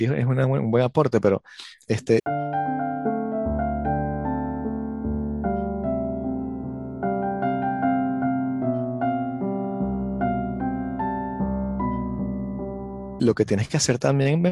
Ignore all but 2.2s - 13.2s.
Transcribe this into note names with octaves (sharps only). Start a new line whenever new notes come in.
D3 F5
G5
C4
F5
A3 F5
E5
D2
F5
D3 G5
C4 A5
A3
D2
G3 F5
C3 E5
C4
C3
G3 F5
G5
C3 F5
G5
C4 F5
C3 F5
B2 E5
C4 F5
G3
C2
B2 F5
C4 G5
G3 A5
C2
B2 B5
C2
G3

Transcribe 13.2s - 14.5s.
lo que tienes que hacer también, me